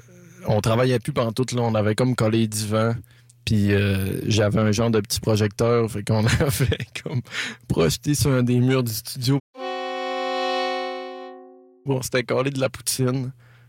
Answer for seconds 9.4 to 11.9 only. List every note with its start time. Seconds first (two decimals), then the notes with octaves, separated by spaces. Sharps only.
9.56 C4 F#4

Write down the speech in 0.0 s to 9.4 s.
on travaillait plus pendant tout, là. On avait comme collé les divans. Puis euh, j'avais un genre de petit projecteur. Fait qu'on avait comme projeté sur un des murs du studio.